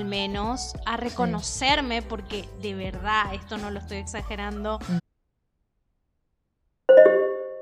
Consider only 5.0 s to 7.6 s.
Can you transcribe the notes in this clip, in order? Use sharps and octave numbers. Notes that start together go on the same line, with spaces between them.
C5
D#5
G4